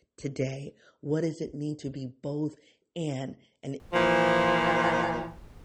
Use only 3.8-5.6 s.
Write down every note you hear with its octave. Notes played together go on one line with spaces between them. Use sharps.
A#2 E3 F3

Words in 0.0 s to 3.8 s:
today. What does it mean to be both and an